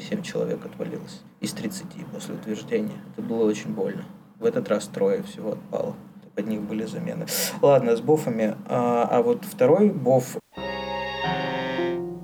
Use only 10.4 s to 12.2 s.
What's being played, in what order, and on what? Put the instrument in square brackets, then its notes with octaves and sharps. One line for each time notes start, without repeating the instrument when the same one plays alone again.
[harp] C2 E6 C#7 [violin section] G#4 C#5 A#5
[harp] B1 D#3 F3 [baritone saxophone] C3 [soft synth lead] F#5
[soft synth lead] F4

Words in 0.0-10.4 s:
7 человек отвалилось из 30 после утверждения. Это было очень больно. В этот раз трое всего отпало. Под них были замены. Ладно, с бофами. А, а вот второй боф,